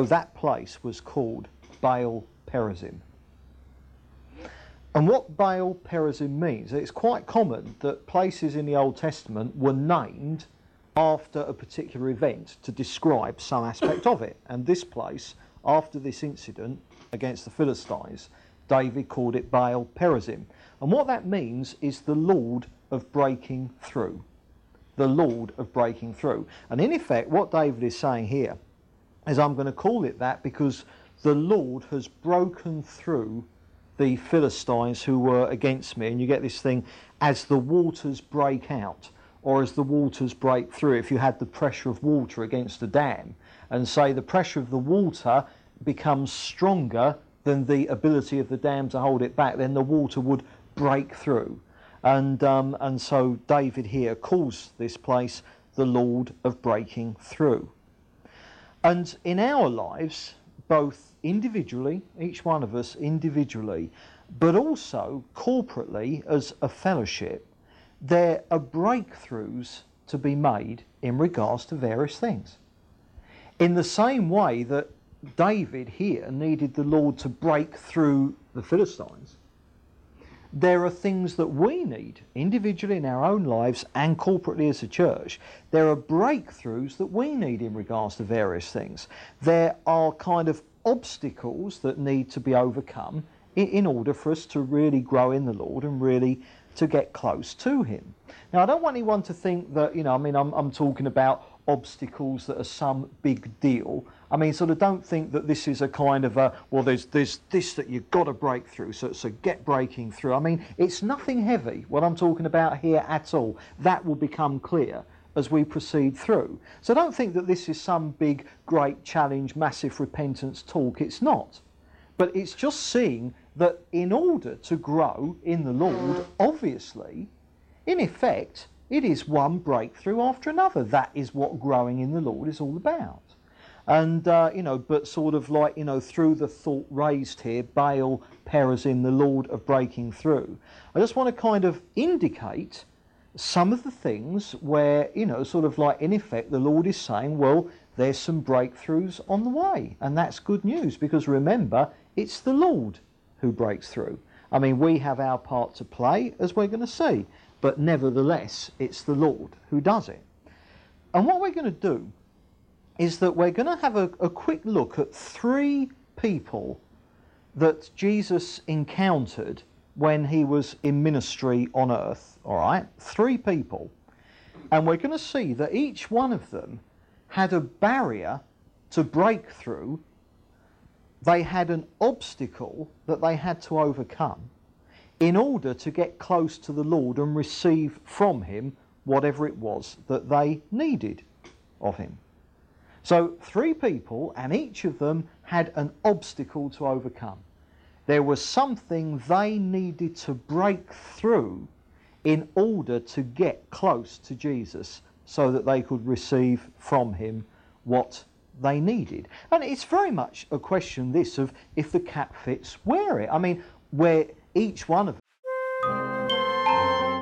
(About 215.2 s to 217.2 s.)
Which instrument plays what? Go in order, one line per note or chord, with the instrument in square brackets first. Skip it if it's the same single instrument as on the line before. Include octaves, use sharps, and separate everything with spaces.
[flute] C5
[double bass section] C2 G#3 C4 [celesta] D#6
[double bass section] B3 [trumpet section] A4 C6 [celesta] G7
[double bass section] F#2 C4 [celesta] A5 A#5